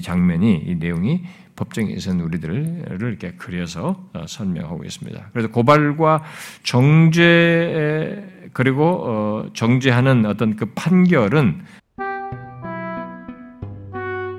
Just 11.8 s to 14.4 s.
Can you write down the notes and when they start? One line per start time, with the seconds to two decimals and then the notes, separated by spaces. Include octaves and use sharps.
11.98 B3 G4
12.32 B2
12.63 F#3 E4
12.97 B3
13.28 B3
13.62 G2
13.94 B3 F#4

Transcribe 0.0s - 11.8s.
장면이, 이 내용이 법정에 선 우리들을 이렇게 그려서 어, 설명하고 있습니다. 그래서 고발과 정죄, 그리고, 어, 정죄하는 어떤 그 판결은